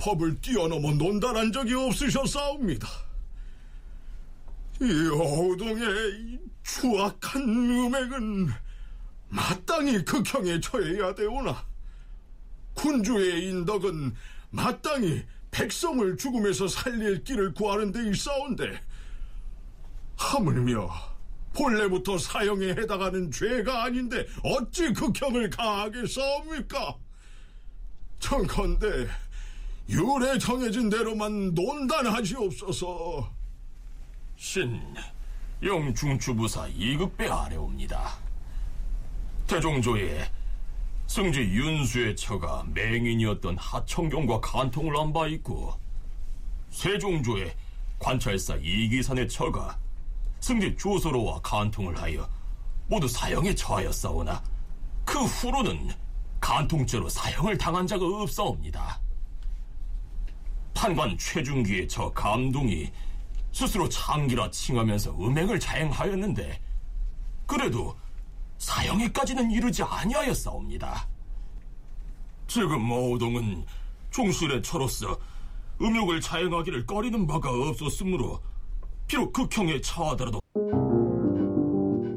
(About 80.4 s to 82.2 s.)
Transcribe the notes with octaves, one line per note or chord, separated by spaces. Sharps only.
G#3
C2
A#2
F3
G2
G2
D3
G3
A#2